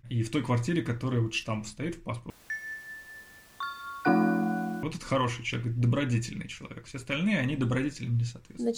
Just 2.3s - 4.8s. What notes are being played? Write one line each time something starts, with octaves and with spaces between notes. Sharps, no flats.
A6
C#6 F6
F3 A3 D#4 F4 F#5 F#6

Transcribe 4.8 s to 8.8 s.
Вот это хороший человек, добродетельный человек. Все остальные, они добродетельным не соответствуют.